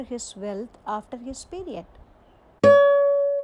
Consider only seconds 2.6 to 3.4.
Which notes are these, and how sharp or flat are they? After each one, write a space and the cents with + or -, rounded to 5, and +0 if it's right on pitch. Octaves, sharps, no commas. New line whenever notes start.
C#5 +35